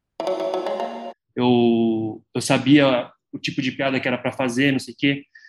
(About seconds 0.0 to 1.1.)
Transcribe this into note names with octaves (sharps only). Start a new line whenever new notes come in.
E3
F#3
E3
F#3
G#3
A#3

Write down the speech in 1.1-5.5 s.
eu eu sabia o tipo de piada que era para fazer, não sei o quê.